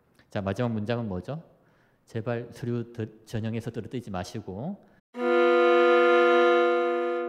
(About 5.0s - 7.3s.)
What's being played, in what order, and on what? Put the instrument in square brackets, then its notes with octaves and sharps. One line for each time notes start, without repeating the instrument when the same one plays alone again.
[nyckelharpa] B3 F4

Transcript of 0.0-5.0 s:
자 마지막 문장은 뭐죠? 제발 서류 전형에서 떨어뜨리지 마시고